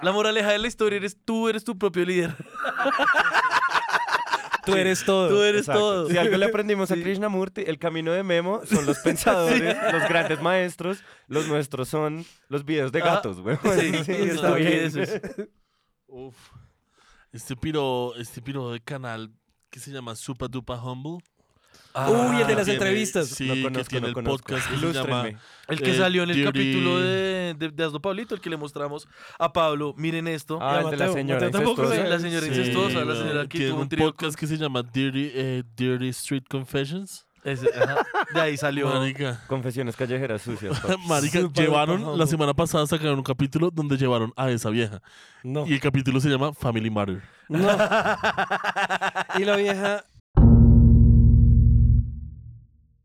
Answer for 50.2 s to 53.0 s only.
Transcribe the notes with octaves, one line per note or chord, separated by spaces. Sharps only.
G#1 D2 A#2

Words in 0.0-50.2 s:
La moraleja de la historia eres tú, eres tu propio líder. Tú eres todo. Tú eres Exacto. todo. Si algo le aprendimos a Krishnamurti, el camino de Memo son los pensadores, los grandes maestros. Los nuestros son los videos de Ah, gatos, güey. Sí, Sí, está está bien. Uf. Este piro, este piro de canal que se llama Supa Dupa Humble. Uy, el de las Tiene- entrevistas. Sí, No que tiene no el conozco. podcast que se Ilústrenme. llama El que eh, salió en el Dirty- capítulo de, de, de Hazlo Pablito, el que le mostramos a Pablo, miren esto. Ah, el de la Mateo, señora Mateo tampoco incestuosa. Sí, la señora Sí, incestuosa, la weón. señora que Tiene tuvo un un trío. podcast que se llama Dirty, eh, Dirty Street Confessions. Ese, ajá, de ahí salió. Marica. Confesiones callejeras sucias. papi. Marica, Super llevaron, la semana pasada sacaron un capítulo donde llevaron a esa vieja. No. Y el capítulo se llama Family Matter. No. y la vieja